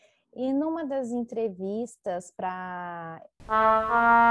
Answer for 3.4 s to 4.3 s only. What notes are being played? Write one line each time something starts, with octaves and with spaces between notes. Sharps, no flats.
A3
A#3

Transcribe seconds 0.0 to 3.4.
E numa das entrevistas para